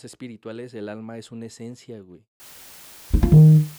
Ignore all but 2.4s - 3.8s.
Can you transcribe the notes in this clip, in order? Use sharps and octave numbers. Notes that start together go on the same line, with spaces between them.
D#4
F4
D#3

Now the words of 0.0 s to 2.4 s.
espirituales, el alma es una esencia, güey,